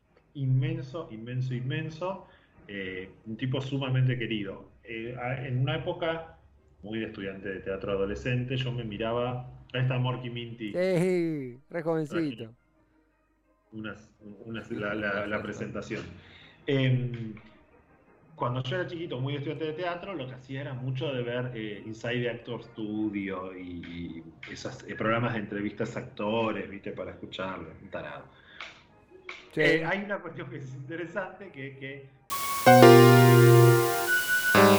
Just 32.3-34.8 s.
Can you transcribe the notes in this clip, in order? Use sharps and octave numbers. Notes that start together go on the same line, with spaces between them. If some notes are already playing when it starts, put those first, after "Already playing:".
C#6
B2 C5 F#5
F4 G4 A#4
F#6
G#2 G3